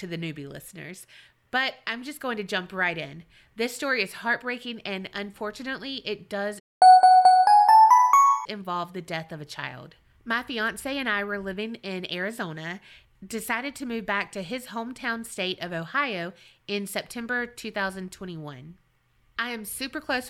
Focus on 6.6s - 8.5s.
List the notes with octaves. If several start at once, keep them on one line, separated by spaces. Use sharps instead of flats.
F#5
F#5
F#5
G#5
A5
B5
C#6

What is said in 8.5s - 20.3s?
involve the death of a child. My fiance and I were living in Arizona, decided to move back to his hometown state of Ohio in September 2021. I am super close